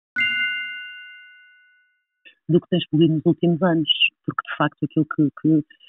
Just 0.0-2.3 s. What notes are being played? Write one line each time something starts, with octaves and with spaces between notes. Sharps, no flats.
F#6 C7 F7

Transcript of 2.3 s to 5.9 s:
do que tem explodido nos últimos anos, porque de facto aquilo que, que,